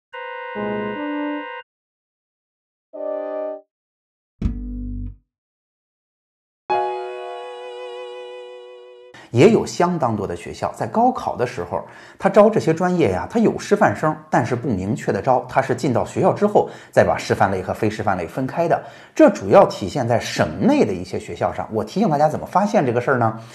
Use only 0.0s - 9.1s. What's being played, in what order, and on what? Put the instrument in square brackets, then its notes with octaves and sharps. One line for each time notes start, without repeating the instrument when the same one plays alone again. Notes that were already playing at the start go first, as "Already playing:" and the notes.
[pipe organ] B4 C5 A#5
[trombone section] C2 A#2 G#3
D4
[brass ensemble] D4 G4 C5 D5 D#5
[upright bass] G1 B3
[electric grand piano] F#4 D#5 F5 [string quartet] B4 [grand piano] G#5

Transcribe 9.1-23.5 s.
也有相当多的学校在高考的时候，他招这些专业呀，他有师范生，但是不明确的招，他是进到学校之后再把师范类和非师范类分开的。这主要体现在省内的一些学校上。我提醒大家怎么发现这个事儿呢？